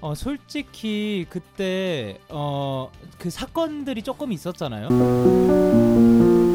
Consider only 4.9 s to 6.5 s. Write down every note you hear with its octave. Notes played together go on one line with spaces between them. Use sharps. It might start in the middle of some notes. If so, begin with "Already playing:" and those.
Already playing: B2
B3
F#3
D4
A#2
A#3
F3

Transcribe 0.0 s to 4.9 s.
어 솔직히 그때 어 그 사건들이 조금 있었잖아요.